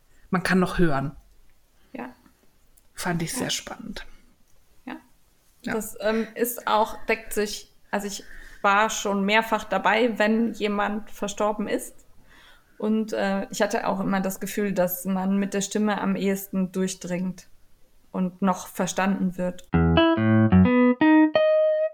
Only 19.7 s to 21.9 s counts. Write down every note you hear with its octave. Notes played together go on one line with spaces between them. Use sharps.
E2
E4
A2
F#2
B3
D#4
D#5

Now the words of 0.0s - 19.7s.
man kann noch hören. Ja. Fand ich ja. sehr spannend. Ja. ja. Das ähm, ist auch, deckt sich, also ich war schon mehrfach dabei, wenn jemand verstorben ist und äh, ich hatte auch immer das Gefühl, dass man mit der Stimme am ehesten durchdringt und noch verstanden wird.